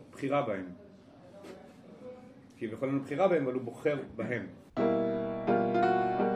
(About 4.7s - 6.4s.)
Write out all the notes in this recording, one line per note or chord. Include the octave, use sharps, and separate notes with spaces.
B2 G3 A#3 E4
B2 G3 A#3 F4
F4
F#4
B2 G3 A#3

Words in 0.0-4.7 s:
בחירה בהם. כי בכל אין בחירה בהם, אבל הוא בוחר בהם,